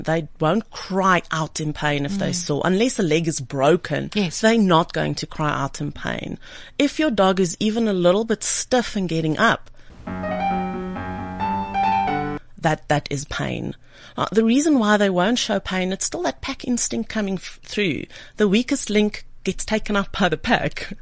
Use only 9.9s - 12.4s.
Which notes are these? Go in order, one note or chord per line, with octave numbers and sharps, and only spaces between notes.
F#2
D#5
F#2 F#5
G5
F#3
F#3
F#2
F#2
G2 A5
G2
G5
G2 A5
G5
D3 F#5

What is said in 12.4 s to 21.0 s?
that, that is pain. Uh, the reason why they won't show pain, it's still that pack instinct coming f- through. The weakest link gets taken up by the pack.